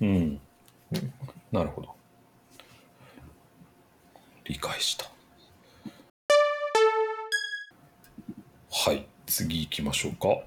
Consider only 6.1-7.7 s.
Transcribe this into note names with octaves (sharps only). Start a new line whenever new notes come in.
D5
A4
G#6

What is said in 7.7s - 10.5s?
はい、次行きましょうか。